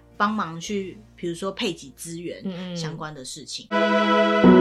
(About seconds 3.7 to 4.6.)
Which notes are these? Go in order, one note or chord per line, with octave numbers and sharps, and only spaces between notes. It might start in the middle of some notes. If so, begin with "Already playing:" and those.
Already playing: G#3 E4 B4 E5
F#3 B3